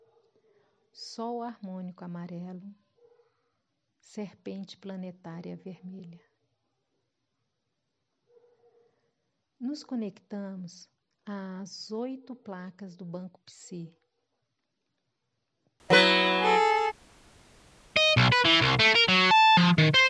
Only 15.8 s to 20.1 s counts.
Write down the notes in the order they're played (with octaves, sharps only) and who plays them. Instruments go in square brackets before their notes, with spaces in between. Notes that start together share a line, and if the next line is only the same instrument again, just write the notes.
[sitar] F#3 B3 B4 [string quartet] E4
[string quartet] G#4 A4
[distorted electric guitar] D#5
B1
B4
E3
C2
A3
A#4
F#3
A5
F3
D#3
C5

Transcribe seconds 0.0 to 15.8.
Sol harmônico amarelo, serpente planetária vermelha. Nos conectamos às oito placas do Banco Psi.